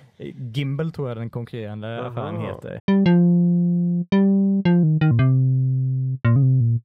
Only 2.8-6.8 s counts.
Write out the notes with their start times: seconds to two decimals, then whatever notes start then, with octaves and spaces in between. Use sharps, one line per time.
2.88 G3
3.06 F3
4.12 G3
4.65 F3
4.83 D#3
5.01 D#3
5.11 A#2
5.19 C3
6.25 A#2
6.36 C#3
6.42 C3
6.60 A#2